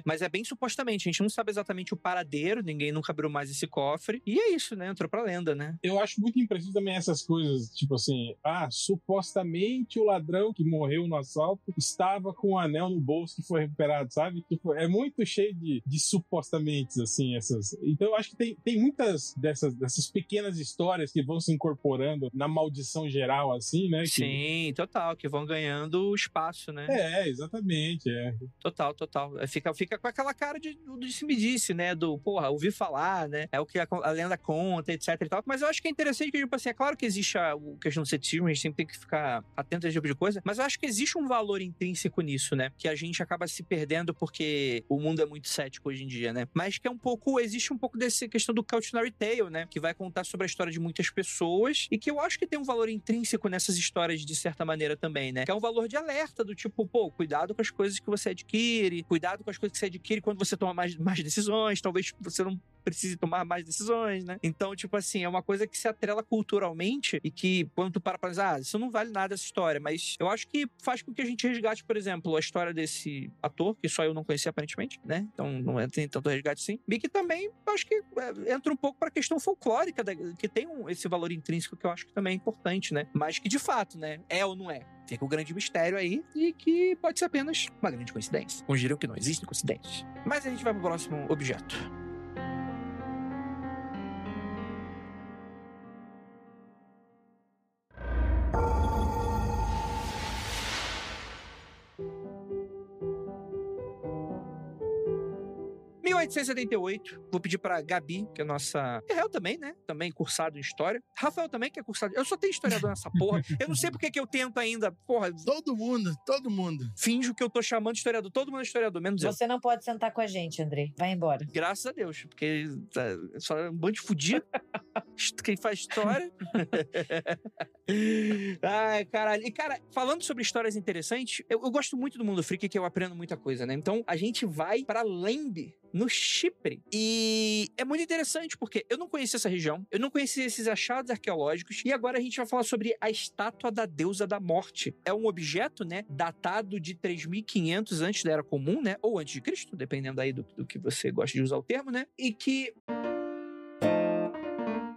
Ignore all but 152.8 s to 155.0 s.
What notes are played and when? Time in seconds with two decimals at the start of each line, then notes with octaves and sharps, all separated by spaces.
152.88 A#3 D4
153.04 D4 F4
153.82 F3 A3 D#4
154.34 D#4
154.43 D4 F4
154.58 A#3 D4
154.67 A3
154.74 A#3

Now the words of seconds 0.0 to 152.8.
Mas é bem supostamente Exatamente, a gente não sabe exatamente o paradeiro, ninguém nunca abriu mais esse cofre. E é isso, né? Entrou pra lenda, né? Eu acho muito impreciso também essas coisas, tipo assim, ah, supostamente o ladrão que morreu no assalto estava com o um anel no bolso que foi recuperado, sabe? Tipo, é muito cheio de, de supostamente, assim, essas. Então eu acho que tem, tem muitas dessas, dessas pequenas histórias que vão se incorporando na maldição geral, assim, né? Que... Sim, total, que vão ganhando espaço, né? É, exatamente, é. Total, total. Fica, fica com aquela cara de do disse-me-disse, né? Do, porra, ouvi falar, né? É o que a, a, lenda conta, etc e tal. Mas eu acho que é interessante que, tipo assim, é claro que existe a, questão do ceticismo, a gente sempre tem que ficar atento a esse tipo de coisa, mas eu acho que existe um valor intrínseco nisso, né? Que a gente acaba se perdendo porque o mundo é muito cético hoje em dia, né? Mas que é um pouco, existe um pouco dessa questão do cautionary tale, né? Que vai contar sobre a história de muitas pessoas e que eu acho que tem um valor intrínseco nessas histórias de certa maneira também, né? Que é um valor de alerta do tipo, pô, cuidado com as coisas que você adquire, cuidado com as coisas que você adquire quando você toma mais, mais decisões, talvez você não precise tomar mais decisões, né? Então, tipo assim, é uma coisa que se atrela culturalmente e que quando tu para pra pensar, ah, isso não vale nada essa história, mas eu acho que faz com que a gente resgate, por exemplo, a história desse ator, que só eu não conhecia aparentemente, né? Então não é, tem tanto resgate assim. E que também acho que é, entra um pouco pra questão folclórica, da, que tem um, esse valor intrínseco que eu acho que também é importante, né? Mas que de fato, né? É ou não é? Fica o grande mistério aí e que pode ser apenas uma grande coincidência. Diriam que não existem coincidências. Mas a gente vai pro próximo objeto. 1878, vou pedir pra Gabi, que é nossa. Rafael também, né? Também cursado em história. Rafael também, que é cursado. Eu só tenho historiador nessa porra. Eu não sei porque que eu tento ainda. Porra. Todo mundo, todo mundo. Finjo que eu tô chamando de historiador. Todo mundo é historiador, menos eu. Você não pode sentar com a gente, André. Vai embora. Graças a Deus, porque tá, só é um bando de fudido. Quem faz história. Ai, caralho. E, cara, falando sobre histórias interessantes, eu, eu gosto muito do mundo freak, que eu aprendo muita coisa, né? Então, a gente vai pra Lembe, no Chipre. E é muito interessante porque eu não conhecia essa região, eu não conhecia esses achados arqueológicos e agora a gente vai falar sobre a estátua da deusa da morte. É um objeto, né, datado de 3500 antes da era comum, né, ou antes de Cristo, dependendo aí do, do que você gosta de usar o termo, né, e que